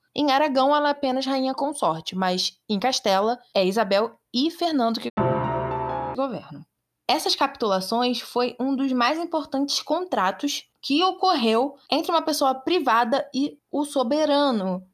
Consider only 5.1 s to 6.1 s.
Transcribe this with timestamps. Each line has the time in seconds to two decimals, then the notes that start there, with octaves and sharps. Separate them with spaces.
5.17 D2 C3 F3 A5
5.44 A#5
5.71 A5
5.89 G#5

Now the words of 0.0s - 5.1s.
Em Aragão, ela é apenas rainha consorte, mas em Castela é Isabel e Fernando que